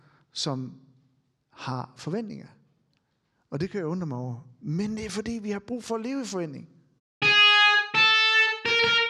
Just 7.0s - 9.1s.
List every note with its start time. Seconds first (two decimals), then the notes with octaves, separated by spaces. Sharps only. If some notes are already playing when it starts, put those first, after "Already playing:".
7.23 G#4
7.94 A4
8.65 A#4
8.84 A#4